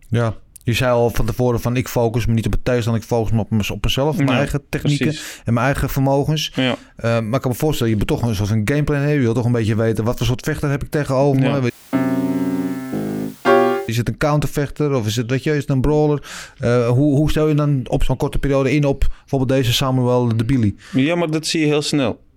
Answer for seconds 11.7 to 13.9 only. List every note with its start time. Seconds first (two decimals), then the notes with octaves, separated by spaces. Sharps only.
11.93 F#2 C3
12.92 G#1
13.45 B2 F4 G4 C#5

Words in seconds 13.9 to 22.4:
Is het een countervechter of is het, weet je, is het een brawler? Uh, hoe, hoe stel je dan op zo'n korte periode in op bijvoorbeeld deze Samuel de Billy? ja, maar dat zie je heel snel.